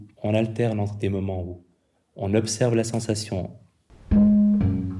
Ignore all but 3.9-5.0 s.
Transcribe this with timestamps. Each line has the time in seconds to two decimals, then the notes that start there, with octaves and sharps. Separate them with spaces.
4.11 G#3
4.61 F#2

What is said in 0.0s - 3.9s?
on alterne entre des moments où on observe la sensation